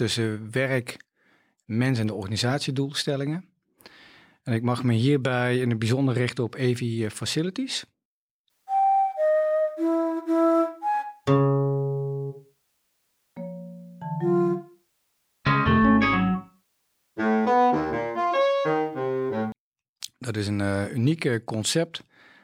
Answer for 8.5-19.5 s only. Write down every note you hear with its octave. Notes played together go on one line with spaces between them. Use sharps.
G5
D#5
E4
E4
G#5
C#3
F3 A#3 C#5
D3 E3 A5
F#3 F4
C#3 G#3 C#4
F2 C3 D#3 A3
G#1 C#4
G#4 C#5
F#3
A2
B3
D#2
A#2
F4
C#5
D#3
C3
A2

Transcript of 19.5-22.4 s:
Dat is een uniek concept